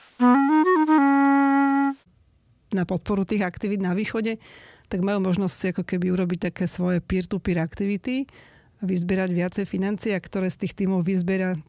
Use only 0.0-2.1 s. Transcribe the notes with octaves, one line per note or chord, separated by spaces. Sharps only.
B3
C#4
D#4
F#4
D#4
D#4
C#4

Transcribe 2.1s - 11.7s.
na podporu tých aktivít na východe, tak majú možnosť ako keby urobiť také svoje peer-to-peer aktivity a vyzberať viacej financií a ktoré z tých týmov vyzbiera